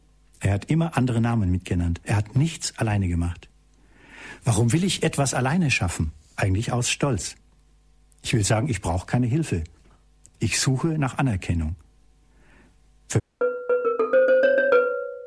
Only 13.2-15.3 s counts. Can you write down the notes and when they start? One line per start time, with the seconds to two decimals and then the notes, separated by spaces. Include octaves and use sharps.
13.41 B4
13.70 B4
13.85 A#4
13.99 A4
14.13 C5
14.28 C5
14.43 C#5
14.58 C#5
14.72 B4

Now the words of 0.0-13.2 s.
Er hat immer andere Namen mitgenannt. Er hat nichts alleine gemacht. Warum will ich etwas alleine schaffen? Eigentlich aus Stolz. Ich will sagen, ich brauche keine Hilfe. Ich suche nach Anerkennung. Für